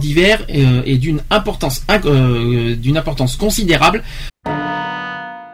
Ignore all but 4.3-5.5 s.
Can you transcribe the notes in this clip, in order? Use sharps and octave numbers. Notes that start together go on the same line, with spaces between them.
F#2 D3 B3 F5 A#5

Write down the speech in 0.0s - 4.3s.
divers euh, et d'une importance, inc- euh, d'une importance considérable.